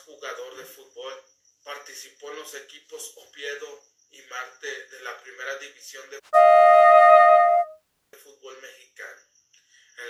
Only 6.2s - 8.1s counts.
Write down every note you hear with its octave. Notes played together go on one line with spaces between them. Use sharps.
D#5 F5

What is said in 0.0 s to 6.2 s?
jugador de fútbol, participó en los equipos Oviedo y Marte de la primera división de